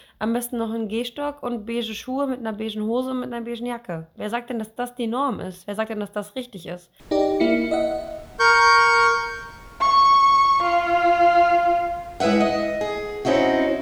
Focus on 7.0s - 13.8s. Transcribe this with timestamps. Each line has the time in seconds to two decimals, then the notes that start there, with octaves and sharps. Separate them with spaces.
7.11 D#4 G4 D5
7.40 A#3 E4 C#7
7.71 D#5 E5 F#5
8.40 A#4 C#6 G6
9.81 C#6
10.63 F4
12.20 G#3 E4 B4 E5 F#5
12.40 D#5
12.81 G#4
13.25 C4 C#4 D#4 E4 F#4